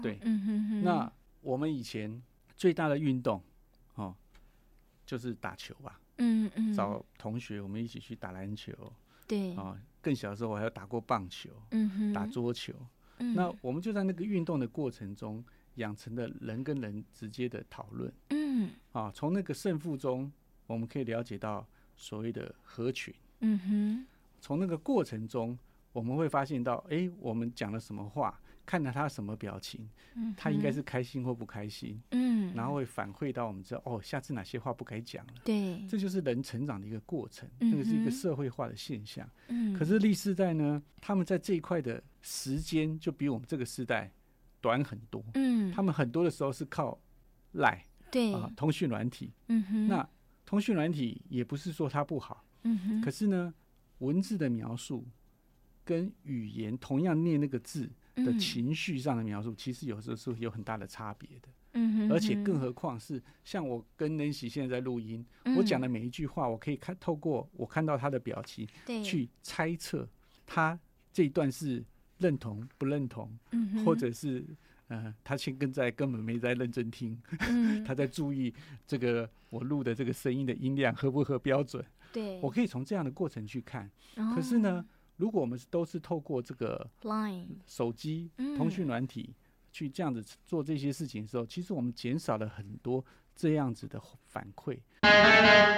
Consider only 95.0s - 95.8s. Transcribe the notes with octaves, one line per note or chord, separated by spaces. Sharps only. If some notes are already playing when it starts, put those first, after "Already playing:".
G#3
A3
G#3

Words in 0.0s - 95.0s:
对，嗯哼哼，那我们以前最大的运动，哦，就是打球吧。嗯嗯，找同学我们一起去打篮球。对，哦，更小的时候我还有打过棒球，嗯哼，打桌球。嗯，那我们就在那个运动的过程中，养成了人跟人直接的讨论。嗯，啊，从那个胜负中，我们可以了解到所谓的合群。嗯哼，从那个过程中。我们会发现到，哎，我们讲了什么话，看到他什么表情，嗯，他应该是开心或不开心，嗯，然后会反馈到我们知道，哦，下次哪些话不该讲了，对，这就是人成长的一个过程，嗯，这个是一个社会化的现象，嗯，可是历世代呢，他们在这一块的时间就比我们这个时代短很多，嗯，他们很多的时候是靠赖，对。啊，通讯软体，嗯哼，那通讯软体也不是说它不好，嗯哼，可是呢，文字的描述。跟语言同样念那个字的情绪上的描述，嗯、其实有时候是有很大的差别的。嗯哼哼，而且更何况是像我跟 Nancy 现在在录音，嗯、我讲的每一句话，我可以看透过我看到他的表情，去猜测他这一段是认同不认同，嗯、或者是呃，他先跟在根本没在认真听，嗯、 他在注意这个我录的这个声音的音量合不合标准。对，我可以从这样的过程去看。哦、可是呢？如果我们都是透过这个 Line 手机通讯软体 去这样子做这些事情的时候，其实我们减少了很多这样子的反馈。